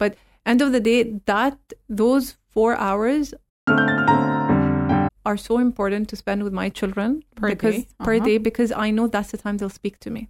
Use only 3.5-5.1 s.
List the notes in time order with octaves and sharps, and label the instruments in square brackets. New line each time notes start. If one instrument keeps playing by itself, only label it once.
[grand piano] D3 A3 C4 F6
G6
A6
F6
D3 A3 C4 A#5
F2 D3 G3
D3 G3 G5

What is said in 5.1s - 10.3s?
are so important to spend with my children Per because day? per Uh-huh. day because I know that's the time they'll speak to me.